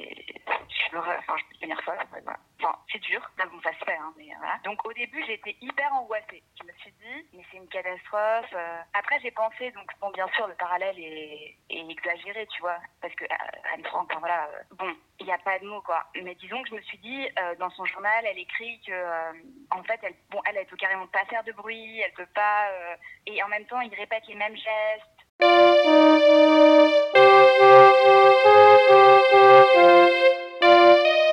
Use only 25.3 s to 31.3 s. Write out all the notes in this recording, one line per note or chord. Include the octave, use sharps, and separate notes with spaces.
F4 D5
D#4
D#4
G4 C5
G4
G4
G#4
G4
G4
F4
F4 D5
D#5